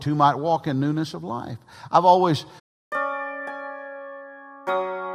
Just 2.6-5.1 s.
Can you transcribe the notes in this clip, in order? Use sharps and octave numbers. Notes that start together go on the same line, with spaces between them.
C#4 D5
G#5
F#3 C#4 D#6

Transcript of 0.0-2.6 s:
too might walk in newness of life. I've always